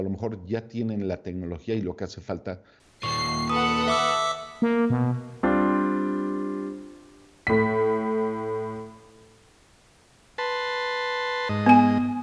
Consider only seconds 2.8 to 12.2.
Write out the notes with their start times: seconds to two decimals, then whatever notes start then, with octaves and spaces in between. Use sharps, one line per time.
3.03 D#2 A#2 C#6 C7
3.49 A4 B4 F#5 D#6
3.88 E5 D6 E6
4.62 A#3
4.90 B2
5.43 G3 C4 D4 F4 G4
7.47 A2 B6
10.38 B4 A5 C6
11.49 G#2 D#5
11.66 B3 G#5